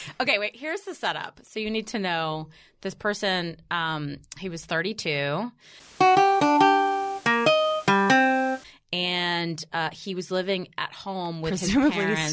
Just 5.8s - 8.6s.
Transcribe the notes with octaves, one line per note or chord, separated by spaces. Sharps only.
F#4
G4
D4
G4
A#3
D#5
G3
C4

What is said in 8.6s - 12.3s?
and uh, he was living at home with Presumably his parents.